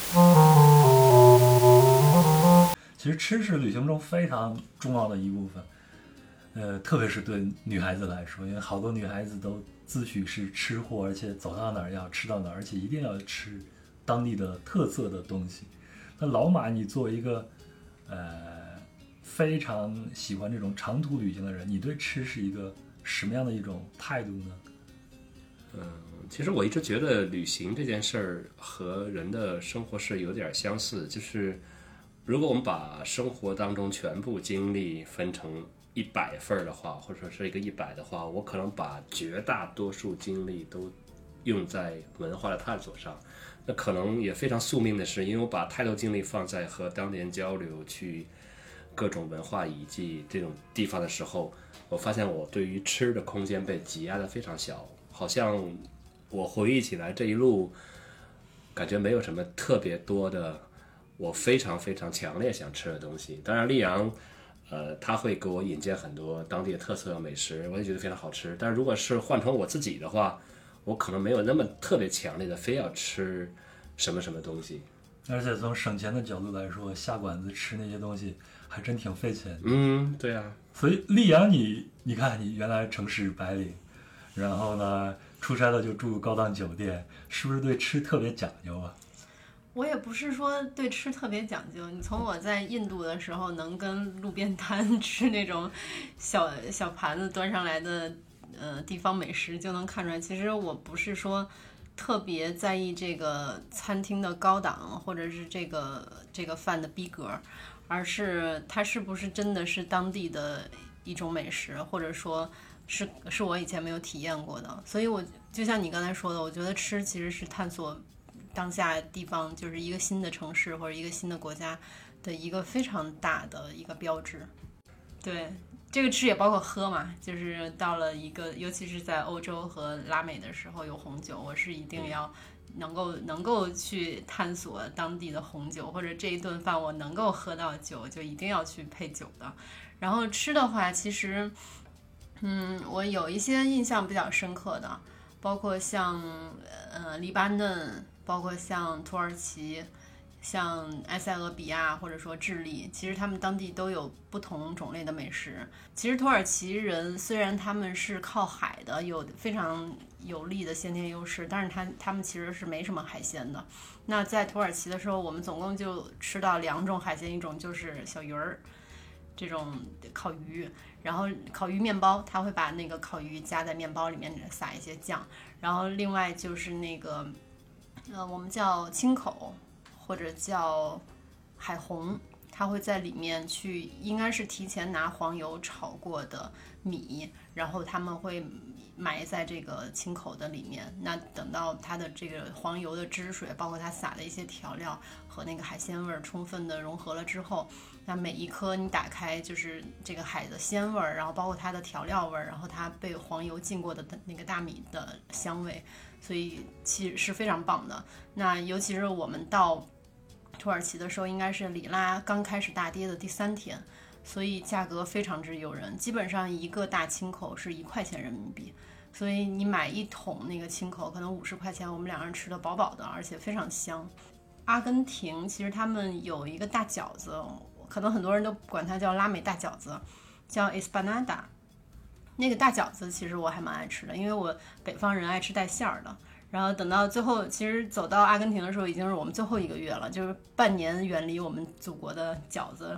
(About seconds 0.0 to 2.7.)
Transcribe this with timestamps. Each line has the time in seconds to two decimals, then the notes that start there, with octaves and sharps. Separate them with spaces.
0.14 F3
0.34 D#3
0.55 D3
0.83 C3
1.10 B2
1.38 B2
1.59 B2
1.80 C3
2.01 D3
2.14 F3
2.22 D#3
2.43 F3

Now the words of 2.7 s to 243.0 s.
其实吃是旅行中非常重要的一部分，呃，特别是对女孩子来说，因为好多女孩子都自诩是吃货，而且走到哪儿要吃到哪儿，而且一定要吃当地的特色的东西。那老马，你作为一个呃非常喜欢这种长途旅行的人，你对吃是一个什么样的一种态度呢？嗯其实我一直觉得旅行这件事儿和人的生活是有点相似，就是如果我们把生活当中全部精力分成一百份儿的话，或者说是一个一百的话，我可能把绝大多数精力都用在文化的探索上。那可能也非常宿命的是，因为我把太多精力放在和当地人交流、去各种文化遗迹这种地方的时候，我发现我对于吃的空间被挤压的非常小，好像我回忆起来这一路，感觉没有什么特别多的我非常非常强烈想吃的东西。当然，溧阳，呃，他会给我引荐很多当地的特色美食，我也觉得非常好吃。但是如果是换成我自己的话，我可能没有那么特别强烈的非要吃什么什么东西。而且从省钱的角度来说，下馆子吃那些东西还真挺费钱的。嗯，对啊，所以丽阳你，你看你原来城市白领，然后呢出差了就住高档酒店，是不是对吃特别讲究啊？我也不是说对吃特别讲究，你从我在印度的时候能跟路边摊吃那种小小盘子端上来的呃地方美食就能看出来，其实我不是说特别在意这个餐厅的高档或者是这个这个饭的逼格，而是它是不是真的是当地的一种美食，或者说是是我以前没有体验过的。所以我就像你刚才说的，我觉得吃其实是探索。当下地方就是一个新的城市或者一个新的国家的一个非常大的一个标志。对，这个吃也包括喝嘛，就是到了一个，尤其是在欧洲和拉美的时候有红酒，我是一定要能够能够去探索当地的红酒，或者这一顿饭我能够喝到酒，就一定要去配酒的。然后吃的话，其实，嗯，我有一些印象比较深刻的，包括像呃黎巴嫩。包括像土耳其、像埃塞俄比亚或者说智利，其实他们当地都有不同种类的美食。其实土耳其人虽然他们是靠海的，有非常有利的先天优势，但是他他们其实是没什么海鲜的。那在土耳其的时候，我们总共就吃到两种海鲜，一种就是小鱼儿，这种烤鱼，然后烤鱼面包，他会把那个烤鱼夹在面包里面撒一些酱，然后另外就是那个。呃，我们叫青口，或者叫海虹，它会在里面去，应该是提前拿黄油炒过的米，然后他们会埋在这个青口的里面。那等到它的这个黄油的汁水，包括它撒的一些调料和那个海鲜味儿充分的融合了之后，那每一颗你打开就是这个海的鲜味儿，然后包括它的调料味儿，然后它被黄油浸过的那个大米的香味。所以其实是非常棒的。那尤其是我们到土耳其的时候，应该是里拉刚开始大跌的第三天，所以价格非常之诱人。基本上一个大青口是一块钱人民币，所以你买一桶那个青口可能五十块钱，我们两个人吃的饱饱的，而且非常香。阿根廷其实他们有一个大饺子，可能很多人都管它叫拉美大饺子，叫 Espanada。那个大饺子其实我还蛮爱吃的，因为我北方人爱吃带馅儿的。然后等到最后，其实走到阿根廷的时候，已经是我们最后一个月了，就是半年远离我们祖国的饺子。